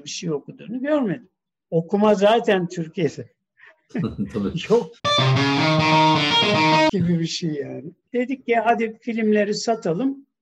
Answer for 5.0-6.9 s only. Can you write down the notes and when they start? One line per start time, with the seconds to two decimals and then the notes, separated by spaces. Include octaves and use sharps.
5.05 D5
5.19 C3
5.36 C#3
5.57 D#3
5.79 D#3
5.92 D#3
6.15 D3
6.31 A#4
6.42 G#3
6.54 D#3
6.72 D#4